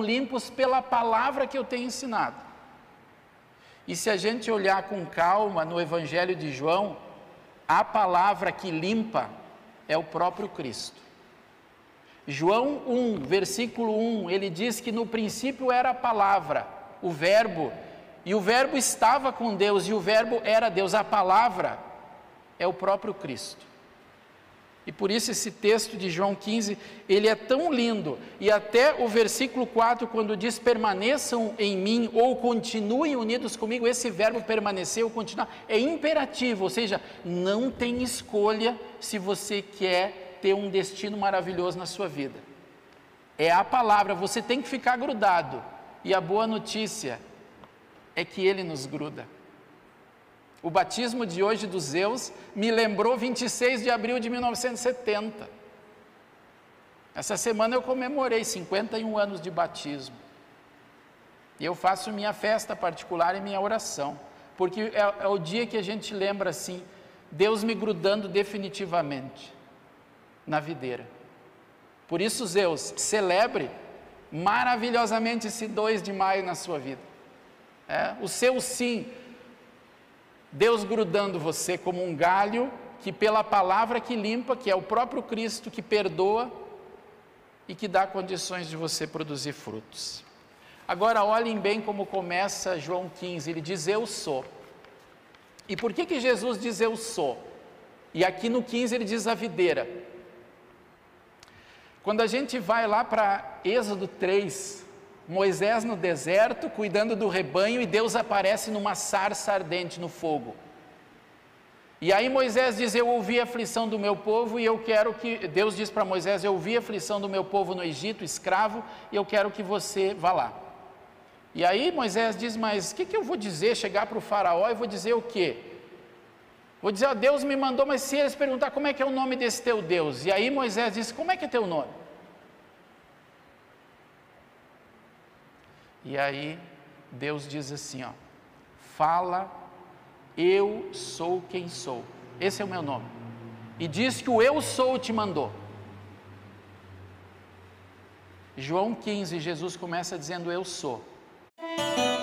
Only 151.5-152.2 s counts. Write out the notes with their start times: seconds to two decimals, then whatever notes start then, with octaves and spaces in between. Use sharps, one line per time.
151.60 E4
151.78 D4
151.97 B3